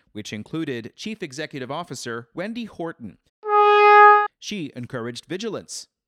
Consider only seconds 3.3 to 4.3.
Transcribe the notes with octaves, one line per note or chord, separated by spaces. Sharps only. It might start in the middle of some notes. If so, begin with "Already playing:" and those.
G#4